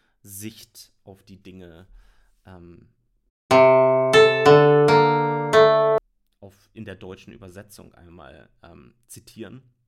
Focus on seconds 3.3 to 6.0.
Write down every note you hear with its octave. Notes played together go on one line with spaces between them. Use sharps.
C3
A4
D3
A#3
A3